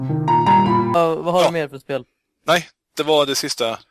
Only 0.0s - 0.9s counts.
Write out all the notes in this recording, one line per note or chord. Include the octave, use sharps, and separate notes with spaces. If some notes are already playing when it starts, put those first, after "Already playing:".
Already playing: C3
D#3
A#2 A#5
G3 A#5
A#2 B5